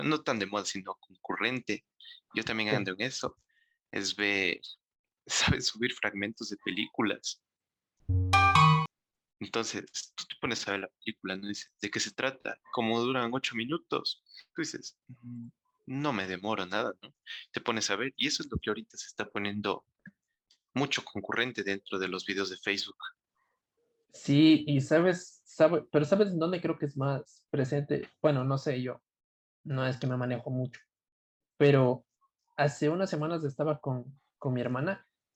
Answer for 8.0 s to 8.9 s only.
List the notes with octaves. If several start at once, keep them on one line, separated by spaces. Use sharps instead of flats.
F#2
G4
D#3 B5 C#6 D#6